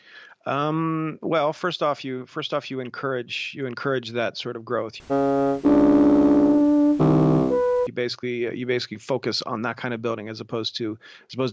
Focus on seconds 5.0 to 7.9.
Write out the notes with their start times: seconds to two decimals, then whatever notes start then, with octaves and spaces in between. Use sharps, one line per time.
5.10 C#3
5.64 C#2 D4
6.99 C2 D#3
7.50 B4